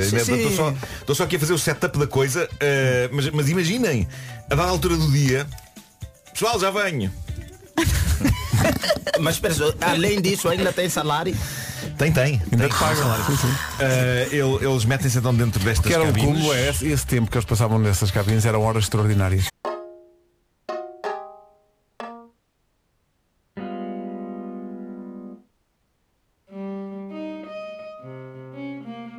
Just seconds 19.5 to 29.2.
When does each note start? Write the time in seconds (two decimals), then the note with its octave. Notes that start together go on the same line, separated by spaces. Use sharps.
19.65 F4 G#4 D#5
20.69 F4 F#4 D#5
21.04 G#3 G4 G#4
22.00 A#3
23.57 G3 G#3 B3 F4
26.50 G3
27.11 D#4
27.46 D#5
28.00 C3
28.53 C#4
28.84 A#3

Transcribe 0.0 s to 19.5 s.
Sim, Estou sim. só, só aqui a fazer o setup da coisa. eh, mas, mas imaginem, a dada altura do dia, pessoal, já venho. Mas espera, só, além disso ainda tem salário. Tem, tem. Ainda tem te pagam. Sim, sim. Eh, ele- eles metem-se então dentro destas que era um cabines. cúmulo é esse, esse tempo que eles passavam nessas cabines eram horas extraordinárias.